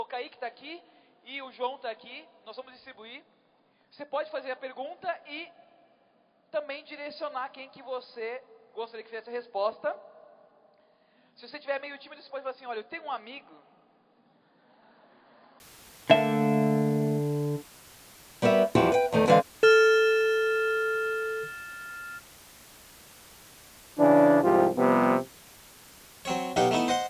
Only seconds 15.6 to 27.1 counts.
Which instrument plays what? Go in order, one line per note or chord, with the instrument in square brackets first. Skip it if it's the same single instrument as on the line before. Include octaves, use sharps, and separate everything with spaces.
[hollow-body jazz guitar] D3 E5 [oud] A3 A#3
[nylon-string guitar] G3 B3 F#4 A#4 E5
E2 F3 G3 E4 F#4 G4
B4 G5
E2 D#3 A3
D3 E3 G#3 C4 D5 F5
[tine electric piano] A4 [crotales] F6 A6 E7
[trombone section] C#3 E3 D4
C2 G#2 F3 F4 G4
C3 F3 G3 B3
[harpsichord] F#3 C4 C#5
B1 B2 D#4 G4 F5 F#5
A3 B3 D#4 E4
C5 D#5 F#5 C6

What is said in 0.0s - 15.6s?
Kaique está aqui e o João está aqui. Nós vamos distribuir. Você pode fazer a pergunta e também direcionar quem que você gostaria que fizesse a resposta. Se você tiver meio tímido, você pode falar assim, olha, eu tenho um amigo